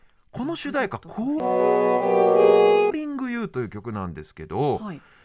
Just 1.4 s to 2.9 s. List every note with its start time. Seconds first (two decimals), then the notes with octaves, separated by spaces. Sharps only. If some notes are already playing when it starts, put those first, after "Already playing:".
Already playing: B2 F#3 B3
1.59 G#4
1.98 B2 F#3 A#3 G4
2.36 G#4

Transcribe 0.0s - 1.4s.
この主題歌「バグダッドカフェ。